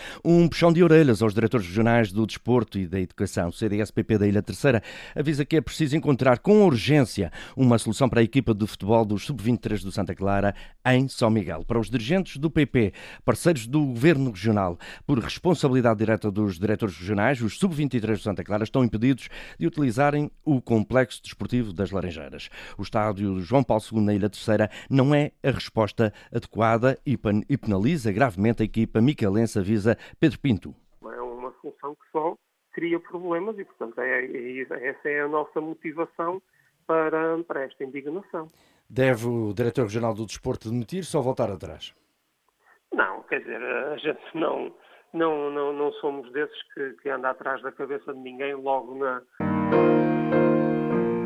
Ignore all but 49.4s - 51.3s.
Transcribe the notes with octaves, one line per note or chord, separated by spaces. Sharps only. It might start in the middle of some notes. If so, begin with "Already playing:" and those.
Already playing: G2 D#3 A#3
D#3 A#3 F4 C5
D#3 A#3 F4 C5
A#2 F3 A#3